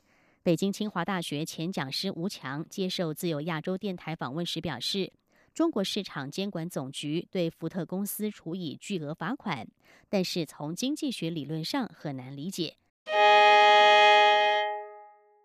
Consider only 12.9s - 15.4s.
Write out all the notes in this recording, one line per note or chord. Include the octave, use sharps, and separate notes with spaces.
G#4 D#5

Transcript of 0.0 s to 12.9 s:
北京清华大学前讲师吴强接受自由亚洲电台访问时表示，中国市场监管总局对福特公司处以巨额罚款，但是从经济学理论上很难理解。